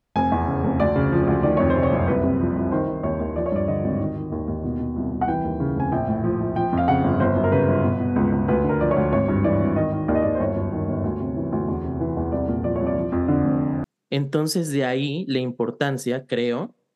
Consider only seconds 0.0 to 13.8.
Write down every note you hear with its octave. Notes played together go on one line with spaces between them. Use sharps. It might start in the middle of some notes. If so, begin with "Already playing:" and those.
F1 G#5
E2
C#3
F1
D2 D5
C#3
F3
D2
D#3 D5
F2 C#5
C5
C3
C#5
F#1
C2 B4
C3
F3
C2
D#3 C5
D#3
D#2 C#5
D#2
F3 D5
C#5
G2 D5
D3 D#5
G#1
D#3
D#3
D#2
D#2
B2
B2
C2
C2
F#5
E3 G5
D#2
C#3
F1 G#5
A#1 G5
A2
F3
A#1
F3 G5
F2 F5
C#3 F#5
G1
G1 C5
F#2
A#4
C#3 B4
G1
B2
B2
C#2
C#2
D2 B4
D3
A#4
F3 D5
C#5
D2
G#1 C#5
G2
E3 D5
G#1
D#3 D#5
D#3
D#2 D5
D#5
D#2 D5
C5
G1 C#5
F#2
D#3
G1
D2
C3
E3
D2
E2
C3
E3
E2
C2 D5
A#2
F3 D5
C#5
C2
D5
F3
F2
D3
F1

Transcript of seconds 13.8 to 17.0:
Entonces, de ahí la importancia, creo,